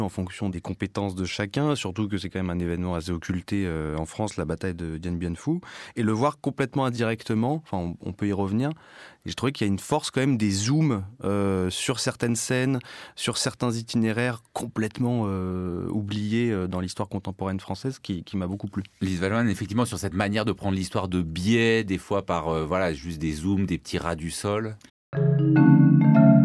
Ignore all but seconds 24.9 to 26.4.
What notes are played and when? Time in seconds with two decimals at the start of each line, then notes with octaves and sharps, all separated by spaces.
25.13 C#3 E3 G#4
25.39 D#4
25.56 D3 F3 A3 C4 C#4
26.01 D#3 A3
26.15 C#3 F#3 A3 C#4 E5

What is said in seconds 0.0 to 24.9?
en fonction des compétences de chacun, surtout que c'est quand même un événement assez occulté euh, en France, la bataille de Dien Bien Phu, et le voir complètement indirectement, enfin on, peut y revenir, je trouvais qu'il y a une force quand même des zooms euh, sur certaines scènes, sur certains itinéraires complètement euh, oubliés euh, dans l'histoire contemporaine française qui, qui m'a beaucoup plu. Lise Valois, effectivement, sur cette manière de prendre l'histoire de biais, des fois par euh, voilà juste des zooms, des petits ras du sol.